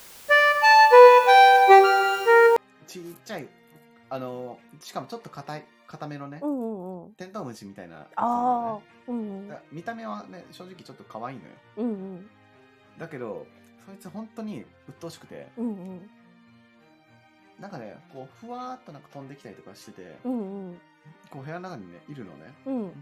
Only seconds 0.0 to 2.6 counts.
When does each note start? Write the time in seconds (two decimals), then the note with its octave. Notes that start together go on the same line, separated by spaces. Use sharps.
0.30 D5
0.63 A5
0.92 B4
1.27 G5
1.69 G4
1.84 F6
2.27 A#4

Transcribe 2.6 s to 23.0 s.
ちっちゃいあのしかもちょっと硬い硬めのね、う。うんうんうん。テントウムシみたいなやつあなあのね、うんうん見た目はね正直ちょっと可愛いのようんうん。だけどそいつ本当に鬱陶しくてうんうん。なんかねこうふわーっとなんか飛んできたりとかしてて、うんうん。こう部屋の中にねいるのねうん。